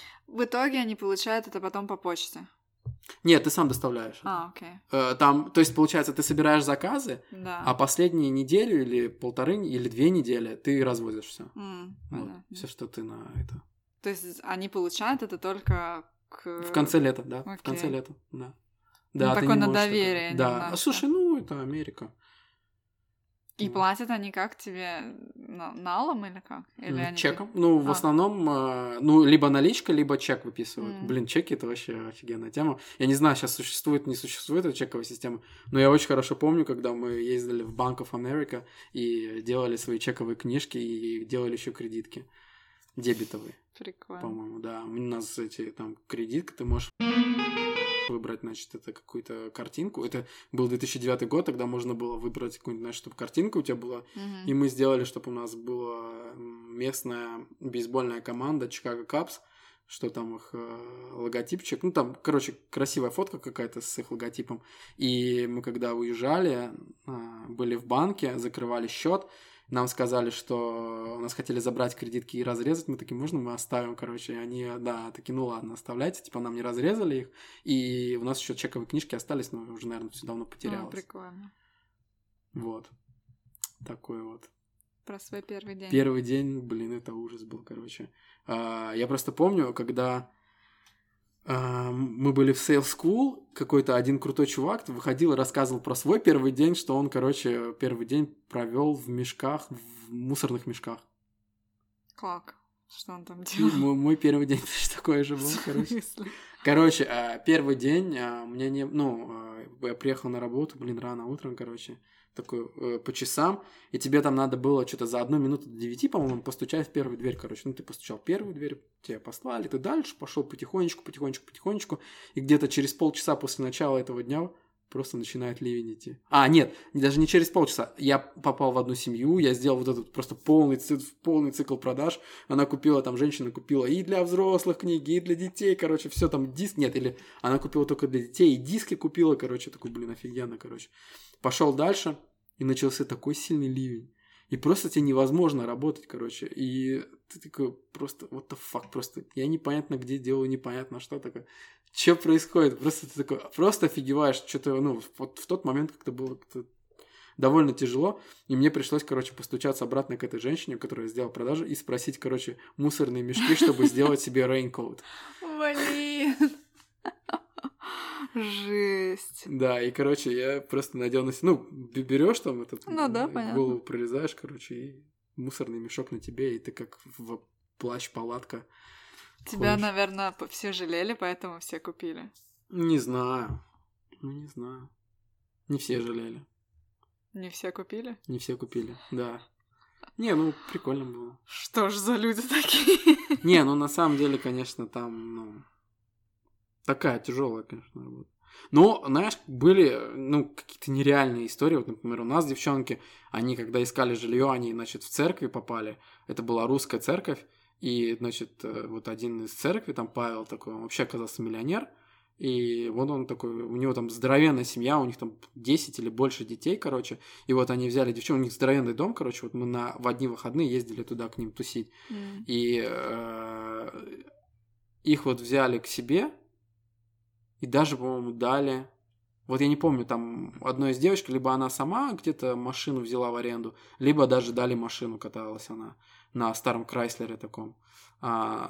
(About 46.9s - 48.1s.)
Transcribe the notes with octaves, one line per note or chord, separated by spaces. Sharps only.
A#3
B3
G#4
A#4
B4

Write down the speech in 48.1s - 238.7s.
выбрать, значит, это какую-то картинку. Это был 2009 год, тогда можно было выбрать какую-нибудь, значит, чтобы картинка у тебя была. Мгм. И мы сделали, чтобы у нас была местная бейсбольная команда Chicago Cubs, что там их э, логотипчик. Ну, там, короче, красивая фотка какая-то с их логотипом. И мы, когда уезжали, а, были в банке, закрывали счет, нам сказали, что нас хотели забрать кредитки и разрезать. Мы такие, можно мы оставим, короче. И они, да, такие, ну ладно, оставляйте. Типа нам не разрезали их. И у нас еще чековые книжки остались, но уже, наверное, все давно потерялось. прикольно. Вот. Такой вот. Про свой первый день. Первый день, блин, это ужас был, короче. А, я просто помню, когда мы были в Sales School, какой-то один крутой чувак выходил и рассказывал про свой первый день, что он, короче, первый день провел в мешках, в мусорных мешках. Как? Что он там делал? мой, мой первый день такой же был, короче. Короче, а, первый день а, мне не... Ну, а, я приехал на работу, блин, рано утром, короче, такой э, по часам, и тебе там надо было что-то за одну минуту до девяти, по-моему, постучать в первую дверь, короче. Ну, ты постучал в первую дверь, тебя послали, ты дальше пошел потихонечку, потихонечку, потихонечку, и где-то через полчаса после начала этого дня просто начинает ливень идти. А, нет, даже не через полчаса. Я попал в одну семью, я сделал вот этот просто полный, ци- полный цикл продаж. Она купила, там женщина купила и для взрослых книги, и для детей, короче, все там диск, нет, или она купила только для детей, и диски купила, короче, такой, блин, офигенно, короче. Пошел дальше, и начался такой сильный ливень. И просто тебе невозможно работать, короче. И ты такой просто, what the fuck, просто я непонятно где делаю, непонятно что такое. Что происходит? Просто ты такой, просто офигеваешь. Что-то, ну, вот в тот момент как-то было как-то довольно тяжело, и мне пришлось, короче, постучаться обратно к этой женщине, которая сделала продажу, и спросить, короче, мусорные мешки, чтобы сделать себе рейнкоут. Блин. Жесть. Да, и, короче, я просто надел на себя, ну, берешь там этот, Ну да, понятно. голову прорезаешь, короче, и мусорный мешок на тебе, и ты как в плащ-палатка. Тебя, Ходишь. наверное, все жалели, поэтому все купили. Не знаю. Ну, не знаю. Не все жалели. Не все купили? Не все купили, да. Не, ну, прикольно было. Что ж за люди такие? Не, ну, на самом деле, конечно, там, ну, такая тяжелая, конечно, работа. Но, знаешь, были, ну, какие-то нереальные истории. Вот, например, у нас девчонки, они, когда искали жилье, они, значит, в церкви попали. Это была русская церковь. И, значит, э, вот один из церкви, там Павел такой, он вообще оказался миллионер. И вот он такой, у него там здоровенная семья, у них там 10 или больше детей, короче. И вот они взяли девчонку, у них здоровенный дом, короче. Вот мы на, в одни выходные ездили туда к ним тусить. М. И э, их вот взяли к себе, и даже, по-моему, дали. Вот я не помню, там одной из девочек, либо она сама где-то машину взяла в аренду, либо даже дали машину, каталась она на старом Крайслере таком. А,